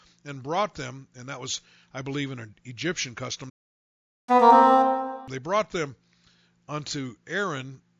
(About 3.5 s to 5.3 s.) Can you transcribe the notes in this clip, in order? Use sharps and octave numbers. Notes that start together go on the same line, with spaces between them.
B3
A#3
C4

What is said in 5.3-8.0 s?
They brought them unto Aaron,